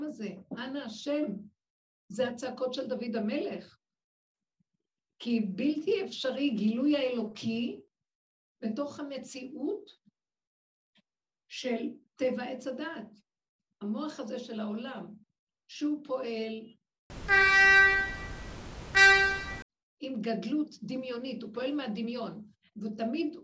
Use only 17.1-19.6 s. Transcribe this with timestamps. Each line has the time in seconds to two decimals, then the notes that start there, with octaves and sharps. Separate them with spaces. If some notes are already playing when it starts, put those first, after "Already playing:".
17.29 G4
18.96 G4